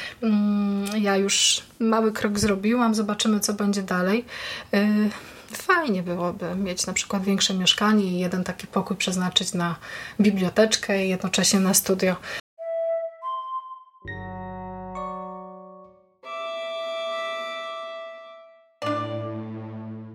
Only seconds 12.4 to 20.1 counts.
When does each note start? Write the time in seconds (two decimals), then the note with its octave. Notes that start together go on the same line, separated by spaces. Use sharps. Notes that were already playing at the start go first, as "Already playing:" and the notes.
12.59 E5
13.23 C6
14.05 G1 F#3 A#6
14.95 D5 C#6
16.24 E5 D6
18.82 A2 D4 D5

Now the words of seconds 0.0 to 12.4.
mm, ja już mały krok zrobiłam, zobaczymy co będzie dalej. Fajnie byłoby mieć na przykład większe mieszkanie i jeden taki pokój przeznaczyć na biblioteczkę i jednocześnie na studio,